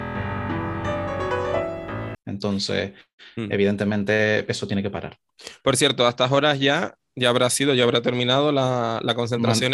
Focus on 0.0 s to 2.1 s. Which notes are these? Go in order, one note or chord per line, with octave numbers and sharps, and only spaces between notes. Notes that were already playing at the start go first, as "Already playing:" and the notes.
Already playing: E1
G1
E3
F#1 D5
C#5
F#3 C#5
B4
D5
E3 E5
A1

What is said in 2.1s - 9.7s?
Entonces, mm. evidentemente, eso tiene que parar. Por cierto, a estas horas ya, ya habrá sido, ya habrá terminado la, la concentración